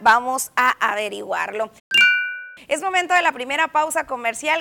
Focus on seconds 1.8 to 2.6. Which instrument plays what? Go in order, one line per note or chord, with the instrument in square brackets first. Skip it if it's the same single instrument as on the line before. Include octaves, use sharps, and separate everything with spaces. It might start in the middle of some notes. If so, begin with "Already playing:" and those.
[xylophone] G6
F7
D7
F#6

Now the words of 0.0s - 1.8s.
Vamos a averiguarlo.